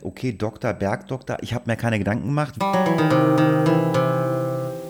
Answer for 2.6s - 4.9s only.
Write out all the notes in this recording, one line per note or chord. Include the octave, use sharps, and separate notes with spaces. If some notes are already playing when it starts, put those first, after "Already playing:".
G3
F#3
E3
D#3
C3
D#3
E3
C3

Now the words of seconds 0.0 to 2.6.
okay, Doktor, Bergdoktor, ich habe mir keine Gedanken gemacht.